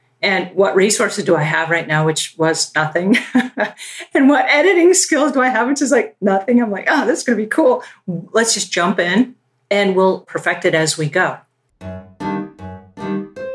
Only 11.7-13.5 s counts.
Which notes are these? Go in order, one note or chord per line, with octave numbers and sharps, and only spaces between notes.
F#2
D#3 G3 A#3 D4
F#2
D#3 G3 A#3 D4
C5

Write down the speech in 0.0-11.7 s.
And what resources do I have right now, which was nothing, and what editing skills do I have, which is like nothing. I'm like, oh, this is going to be cool. Let's just jump in and we'll perfect it as we go.